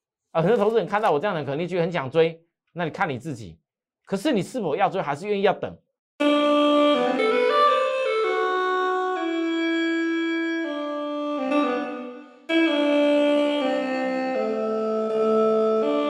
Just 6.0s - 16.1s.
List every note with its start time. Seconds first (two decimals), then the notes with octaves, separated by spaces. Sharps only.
6.20 D4
6.95 B3
7.06 C4
7.18 A4
7.31 B4
7.50 D5
7.68 C5
8.06 A4
8.24 F#4
9.16 E4
10.65 D4
11.38 C4
11.51 D4
11.63 B3
12.49 E4
12.68 D4
13.61 C4
14.35 A3
15.10 A3
15.83 D4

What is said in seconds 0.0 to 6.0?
啊。很多投资人看到我这样的，肯定觉得很想追。那你看你自己，可是你是否要追，还是愿意要等？